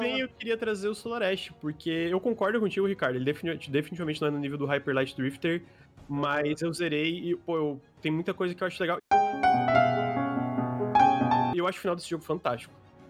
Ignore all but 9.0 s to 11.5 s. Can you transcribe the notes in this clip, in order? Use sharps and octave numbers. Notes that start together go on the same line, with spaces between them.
G#3 G5
C#4
F#5
B2
E5
B2 F5
G#3
C#4
B2
B2
G#3
G#5
C#4 G5
B2
A5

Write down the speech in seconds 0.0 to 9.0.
vem eu queria trazer o Solarest, porque eu concordo contigo, Ricardo. Ele defini- definitivamente não é no nível do Hyper Light Drifter, mas eu zerei e, pô, eu, tem muita coisa que eu acho legal.